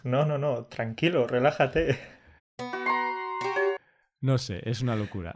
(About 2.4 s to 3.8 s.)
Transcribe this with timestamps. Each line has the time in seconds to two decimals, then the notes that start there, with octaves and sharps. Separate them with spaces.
2.59 B3
2.73 F#4
2.86 A#5 C6
3.41 F#4 G4
3.56 C#5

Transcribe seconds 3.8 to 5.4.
No sé, es una locura.